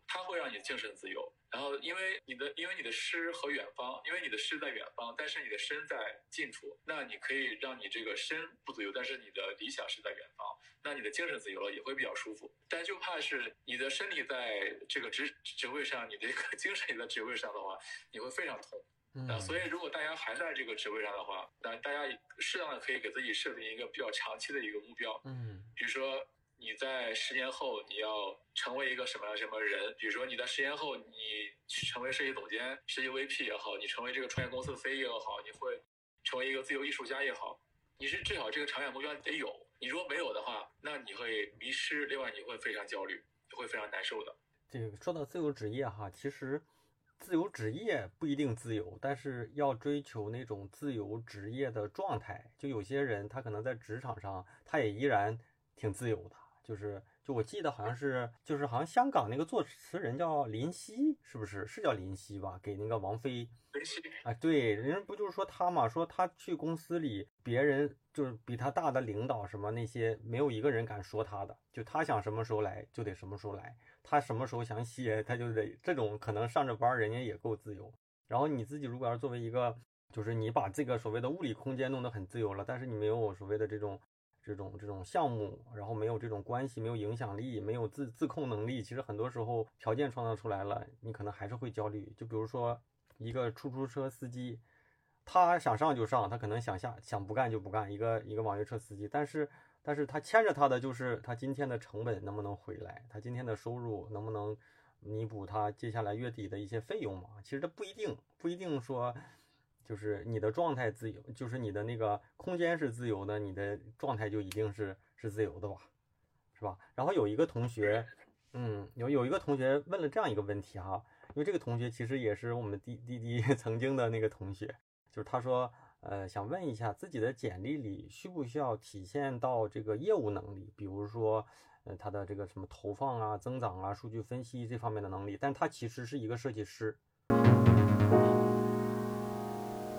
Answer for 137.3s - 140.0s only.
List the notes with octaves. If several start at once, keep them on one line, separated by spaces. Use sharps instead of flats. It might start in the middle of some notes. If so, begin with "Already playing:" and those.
Already playing: A#2 G#3 C#4
G#2 B2
F#2 A#2
G#2
G#2
G#2
A#2 G#3 D#4 F#4